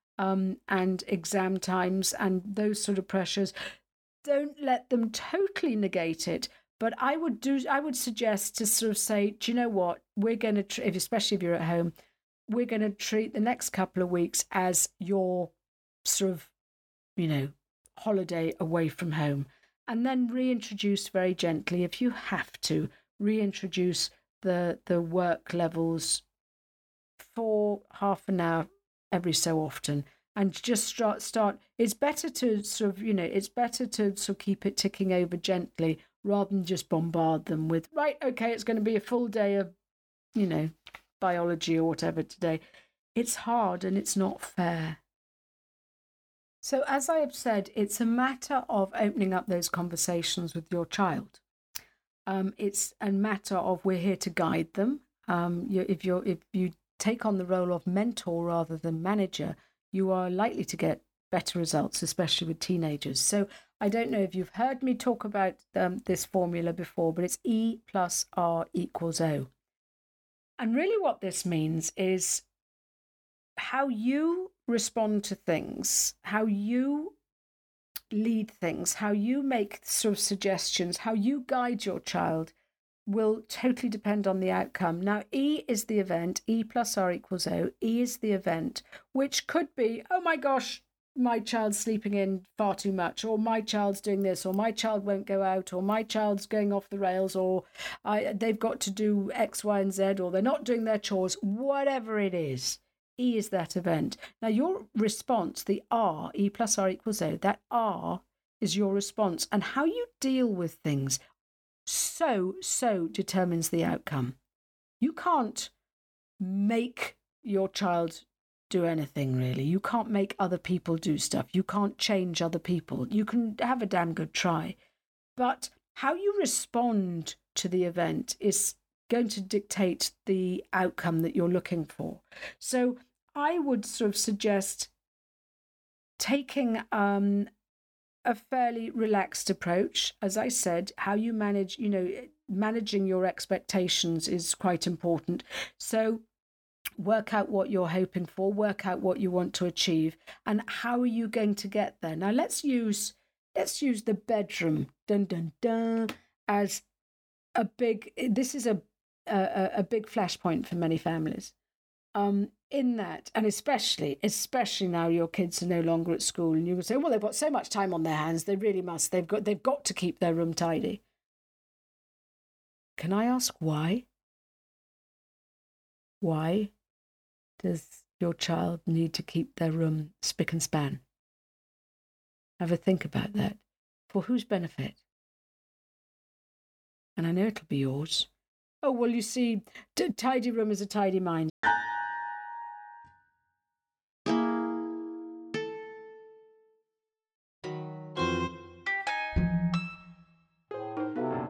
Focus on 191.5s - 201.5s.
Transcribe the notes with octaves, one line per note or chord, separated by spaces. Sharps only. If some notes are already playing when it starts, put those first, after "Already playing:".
G#5 A#5 F#6 G6 A6
A#3 E4 G#4
A4
D#3 F#3 B5
F2 E3 C4 F4 F#4 C5 C6
G4
D#4 G#5
E3 F3
E6
A2 G#4 C5
D#4 A#4 C5
C3 B3 F#4 A4 B4 F5
F#2 A#2 D3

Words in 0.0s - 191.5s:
um, and exam times and those sort of pressures, don't let them totally negate it. But I would do, I would suggest to sort of say, do you know what? We're going to, tr- especially if you're at home, we're going to treat the next couple of weeks as your sort of, you know, holiday away from home. And then reintroduce very gently if you have to reintroduce the the work levels for half an hour every so often and just start start it's better to sort of you know it's better to sort of keep it ticking over gently rather than just bombard them with right okay it's going to be a full day of you know biology or whatever today it's hard and it's not fair so as i have said it's a matter of opening up those conversations with your child um, it's a matter of we're here to guide them. Um, you, if you if you take on the role of mentor rather than manager, you are likely to get better results, especially with teenagers. So I don't know if you've heard me talk about um, this formula before, but it's E plus R equals O. And really, what this means is how you respond to things, how you lead things, how you make sort of suggestions, how you guide your child will totally depend on the outcome. Now, E is the event, E plus R equals O. E is the event, which could be, oh my gosh, my child's sleeping in far too much, or my child's doing this, or my child won't go out, or my child's going off the rails, or I, they've got to do X, Y, and Z, or they're not doing their chores, whatever it is. E is that event. Now, your response, the R, E plus R equals O, that R is your response. And how you deal with things so, so determines the outcome. You can't make your child do anything really. You can't make other people do stuff. You can't change other people. You can have a damn good try. But how you respond to the event is going to dictate the outcome that you're looking for. So I would sort of suggest taking um, a fairly relaxed approach. As I said, how you manage, you know, managing your expectations is quite important. So work out what you're hoping for, work out what you want to achieve, and how are you going to get there. Now let's use let's use the bedroom dun dun dun as a big this is a a, a big flashpoint for many families. Um, in that, and especially, especially now your kids are no longer at school, and you would say, well, they've got so much time on their hands, they really must. They've got they've got to keep their room tidy. Can I ask why? Why does your child need to keep their room spick and span? Have a think about that. For whose benefit? And I know it'll be yours oh, well, you see, t- tidy room is a tidy mind.